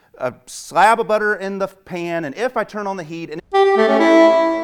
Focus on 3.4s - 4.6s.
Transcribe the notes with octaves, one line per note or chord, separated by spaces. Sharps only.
G4
G4
A3
C#4
E4